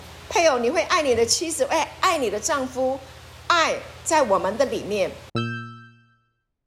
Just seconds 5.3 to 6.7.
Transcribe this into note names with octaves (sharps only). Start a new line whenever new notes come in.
A#2 E6 G6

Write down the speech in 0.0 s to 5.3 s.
配偶，你会爱你的妻子，爱爱你的丈夫，爱在我们的里面